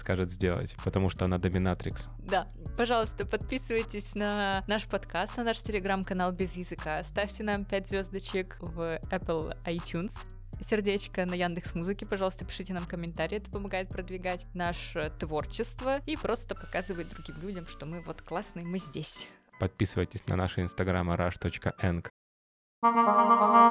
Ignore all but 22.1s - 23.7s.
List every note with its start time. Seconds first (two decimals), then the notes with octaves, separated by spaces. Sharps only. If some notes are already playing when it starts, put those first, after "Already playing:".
22.84 A#3
22.95 A#3
23.07 G#3
23.18 A#3
23.29 A#3
23.40 G#3
23.51 A#3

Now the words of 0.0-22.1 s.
скажет сделать, потому что она доминатрикс. Да, пожалуйста, подписывайтесь на наш подкаст, на наш телеграм-канал без языка, ставьте нам 5 звездочек в Apple iTunes, сердечко на Яндекс Музыке, пожалуйста, пишите нам комментарии, это помогает продвигать наше творчество и просто показывать другим людям, что мы вот классные, мы здесь. Подписывайтесь на наши инстаграмы rush.eng,